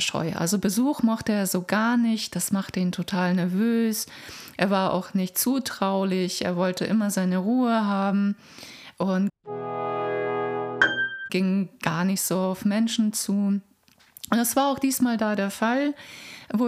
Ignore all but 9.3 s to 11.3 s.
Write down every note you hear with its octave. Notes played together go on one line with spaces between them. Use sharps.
B2 E3 G#4
G6